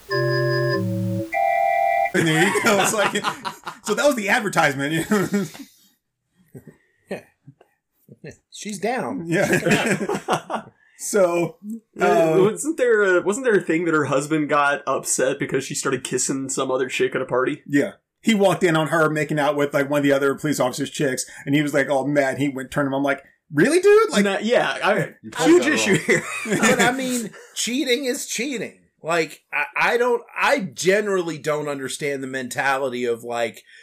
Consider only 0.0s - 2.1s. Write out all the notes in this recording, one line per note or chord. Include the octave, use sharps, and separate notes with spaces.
C3 F4 D5 G#6
A2 F#3
E5 F5 G5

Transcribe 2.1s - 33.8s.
And there you go. It's like, so that was the advertisement. you know? she's down. yeah. So, Uh, uh, wasn't there a, wasn't there a thing that her husband got upset because she started kissing some other chick at a party? yeah. He walked in on her making out with like one of the other police officers' chicks, and he was like all mad. He went turn him. I'm like, really, dude? Like, Nah, yeah, I, huge issue here. but I mean, cheating is cheating. Like, I, I don't, I generally don't understand the mentality of like